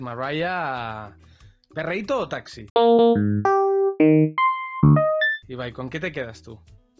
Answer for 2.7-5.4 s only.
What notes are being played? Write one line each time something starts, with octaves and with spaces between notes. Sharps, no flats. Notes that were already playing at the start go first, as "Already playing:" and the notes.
A#3
A#3
G#2
G4
D#3
C6
D2
D#5
A6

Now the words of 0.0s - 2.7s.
Maraya. ¿Perreíto o taxi?